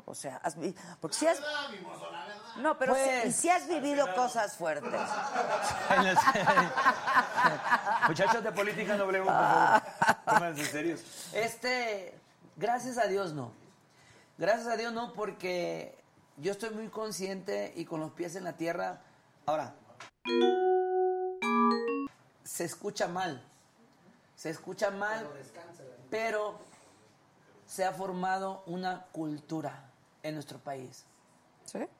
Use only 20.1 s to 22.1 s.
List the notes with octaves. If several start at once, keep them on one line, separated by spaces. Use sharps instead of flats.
B3 F4 A#4
F#4 F#5
A#3 G#4 G#5 B5 D6
A#4
C#4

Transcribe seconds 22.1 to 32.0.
se escucha mal. Se escucha mal, pero se ha formado una cultura en nuestro país. ¿Sí?